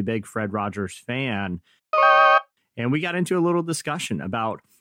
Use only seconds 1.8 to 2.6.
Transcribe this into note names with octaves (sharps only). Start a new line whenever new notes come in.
C#5 D#5 G5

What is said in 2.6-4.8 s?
And we got into a little discussion about